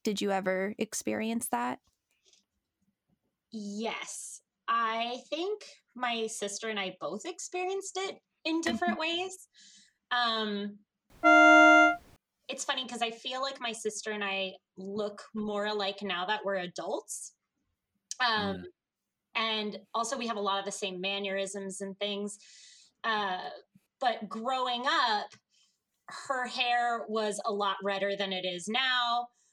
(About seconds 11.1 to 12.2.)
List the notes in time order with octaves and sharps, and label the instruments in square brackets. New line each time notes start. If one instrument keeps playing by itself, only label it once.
[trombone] D#4 [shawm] F5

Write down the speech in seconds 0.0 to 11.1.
Did you ever experience that? Yes. I think my sister and I both experienced it in different ways. Um